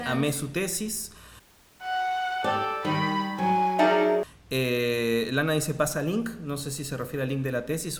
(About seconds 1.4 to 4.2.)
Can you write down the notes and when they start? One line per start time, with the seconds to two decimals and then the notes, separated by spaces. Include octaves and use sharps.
1.82 F#5
2.44 G4 A4 D5
2.85 D#3 G3 B5
3.38 F#3 G#5
3.79 D#4 G#4 A#4 D5 E5 A5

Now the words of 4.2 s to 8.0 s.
eh, Lana dice pasa link, no sé si se refiere al link de la tesis